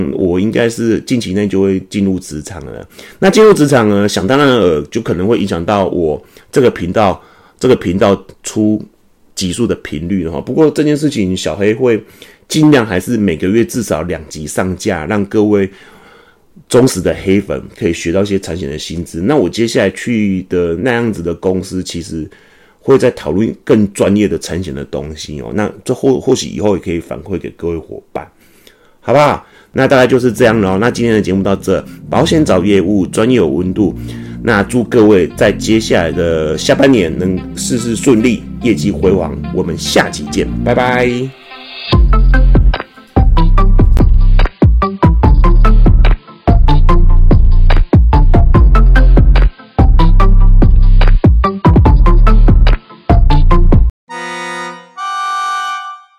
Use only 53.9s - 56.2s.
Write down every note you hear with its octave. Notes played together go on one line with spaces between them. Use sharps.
F3 B3 A#5
F#5 G5 D6